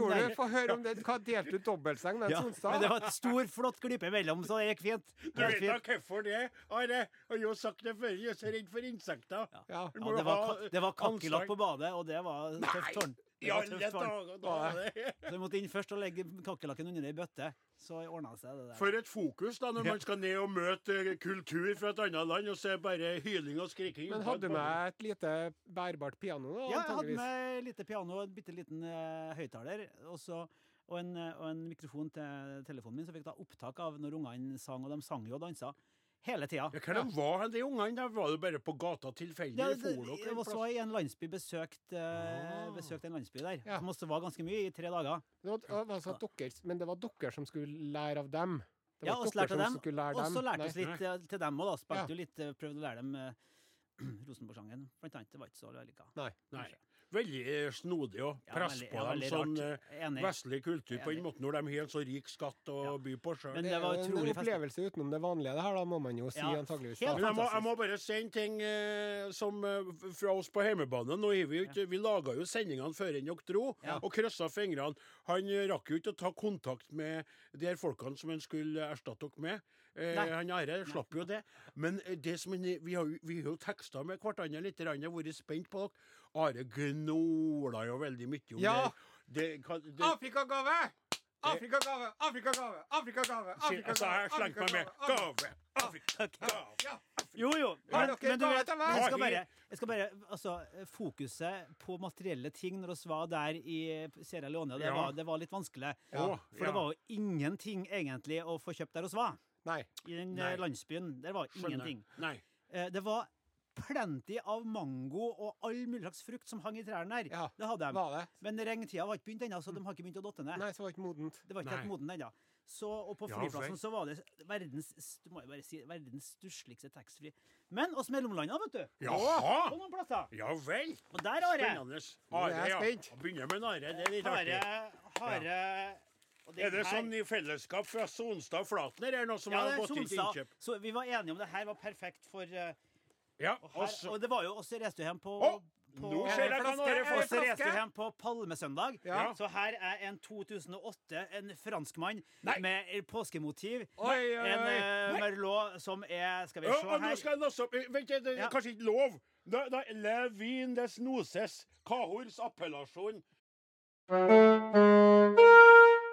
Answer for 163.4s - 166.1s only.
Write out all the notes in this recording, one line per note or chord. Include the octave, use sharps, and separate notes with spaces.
F#3
A3
G#3
A#4